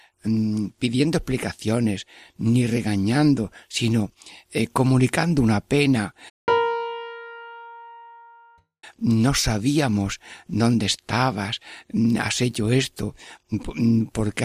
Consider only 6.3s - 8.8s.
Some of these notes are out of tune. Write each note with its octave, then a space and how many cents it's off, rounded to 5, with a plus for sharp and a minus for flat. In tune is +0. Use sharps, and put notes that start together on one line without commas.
A#4 +0 B5 +0